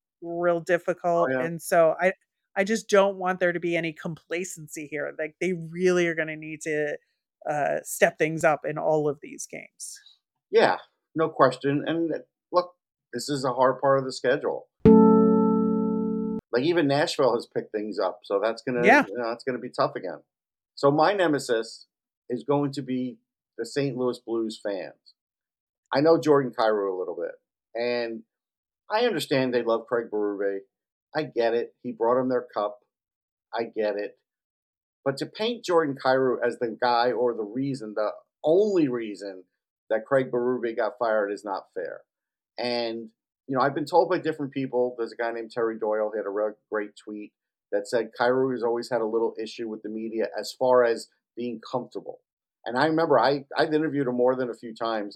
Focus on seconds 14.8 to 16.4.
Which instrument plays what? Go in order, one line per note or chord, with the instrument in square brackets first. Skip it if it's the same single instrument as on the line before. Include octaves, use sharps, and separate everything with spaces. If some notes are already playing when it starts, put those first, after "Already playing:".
[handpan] F#3 A3 C#4 A4